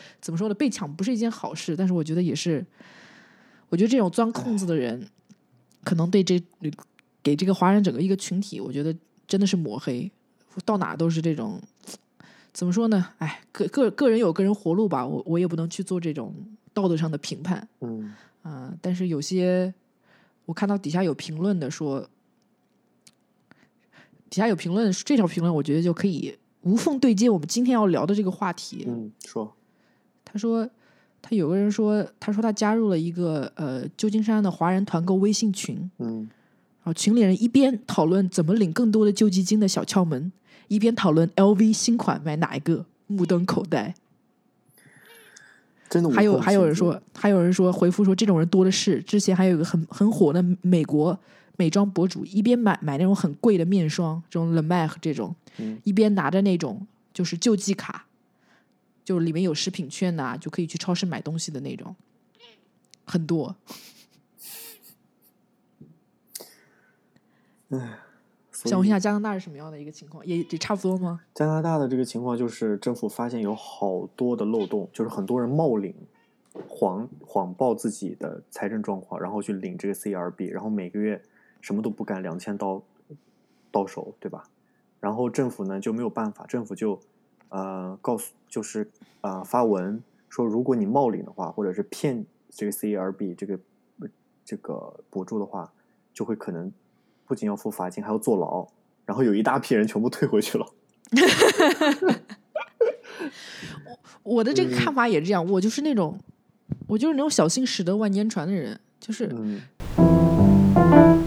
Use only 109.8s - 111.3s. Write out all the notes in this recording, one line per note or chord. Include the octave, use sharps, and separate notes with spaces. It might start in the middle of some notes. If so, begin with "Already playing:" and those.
F2 C3 E3 E4
G2 D3
F2 C3 E3 F4
D4
E4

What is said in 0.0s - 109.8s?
怎么说呢？被抢不是一件好事，但是我觉得也是，我觉得这种钻空子的人，可能对这给这个华人整个一个群体，我觉得真的是抹黑。到哪都是这种，怎么说呢？哎，个个个人有个人活路吧，我我也不能去做这种道德上的评判。嗯啊、但是有些我看到底下有评论的说，底下有评论，这条评论我觉得就可以无缝对接我们今天要聊的这个话题。嗯，说他说，他有个人说，他说他加入了一个呃旧金山的华人团购微信群，嗯然后群里人一边讨论怎么领更多的救济金的小窍门，一边讨论 LV 新款买哪一个，目瞪口呆。真的还有还有人说，还有人说回复说这种人多的是。之前还有一个很很火的美国 美妆博主，一边买买那种很贵的面霜，这种 Mac 这种，嗯一边拿着那种就是救济卡，就里面有食品券呐、就可以去超市买东西的那种，很多。唉想问一下加拿大是什么样的一个情况？也也差不多吗？加拿大的这个情况就是政府发现有好多的漏洞，就是很多人冒领、谎谎报自己的财政状况，然后去领这个 CRB，然后每个月 什么都不干，两千刀到手，对吧？然后政府呢就没有办法，政府就呃告诉就是呃发文 说，如果你冒领的话，或者是骗这个 CRB 这个 这个补助的话，就会可能不仅要付罚金，还要坐牢。然后有一大批人全部退回去了。我的这个嗯看法也是这样，我就是那种，我就是那种小心驶得万年船的人，就是嗯